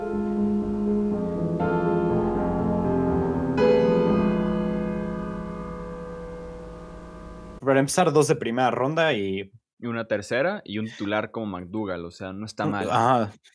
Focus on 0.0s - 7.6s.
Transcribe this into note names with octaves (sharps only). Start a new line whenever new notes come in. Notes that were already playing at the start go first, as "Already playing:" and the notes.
Already playing: G#3 F4 A4
G#1
G#2
G#1
G#3
F2
E3
F2 F4 A4
G#3
F1
F2
F1
C3
E2
C3
A3 G#4 B4
F3
G#1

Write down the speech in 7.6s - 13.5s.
para empezar, dos de primera ronda y... Y una tercera y un titular como McDougall, o sea, no está mal. Ah,